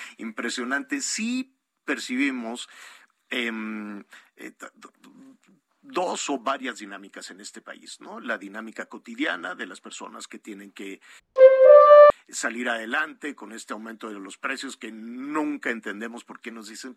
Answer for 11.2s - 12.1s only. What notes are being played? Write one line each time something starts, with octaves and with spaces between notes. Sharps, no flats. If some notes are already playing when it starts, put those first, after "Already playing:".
C5
D5